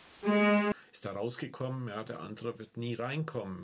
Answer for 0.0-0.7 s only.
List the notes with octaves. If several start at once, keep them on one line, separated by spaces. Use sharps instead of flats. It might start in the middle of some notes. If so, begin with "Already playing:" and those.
G#3